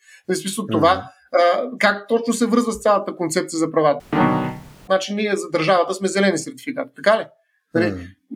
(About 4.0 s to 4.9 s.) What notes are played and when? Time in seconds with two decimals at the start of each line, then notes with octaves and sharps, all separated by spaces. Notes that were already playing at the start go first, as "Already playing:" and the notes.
4.13 D3
4.15 D#3
4.18 F#3
4.20 B2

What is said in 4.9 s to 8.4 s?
Значи, ние за държавата сме зелени сертификати. Така ли? Нали,